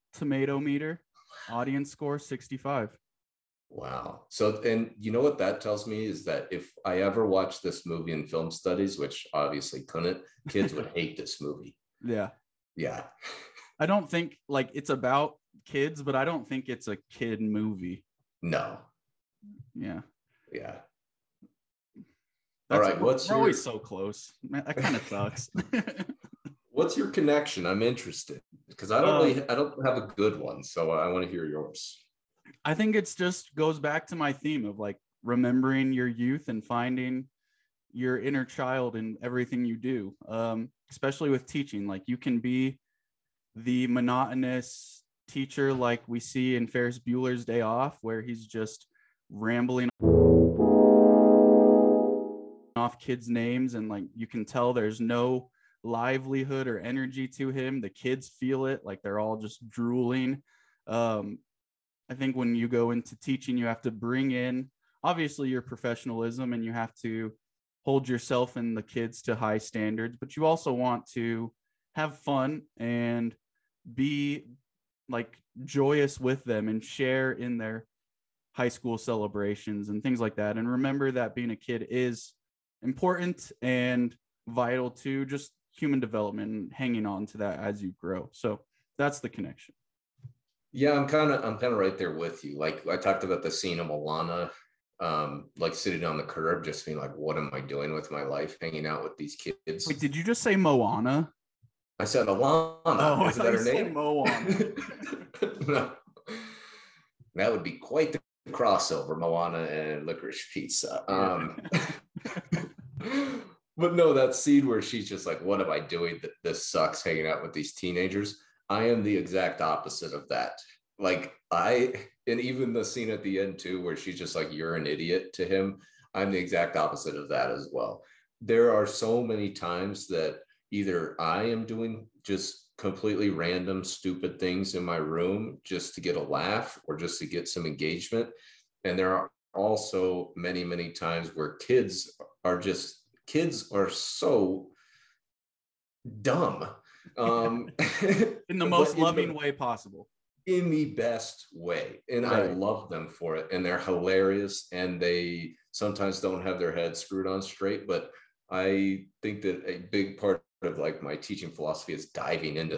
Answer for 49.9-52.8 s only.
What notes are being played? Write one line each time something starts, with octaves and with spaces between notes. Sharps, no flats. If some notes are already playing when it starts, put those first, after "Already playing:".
E2 A2
A3 B3 D#4 F4 G4 G#4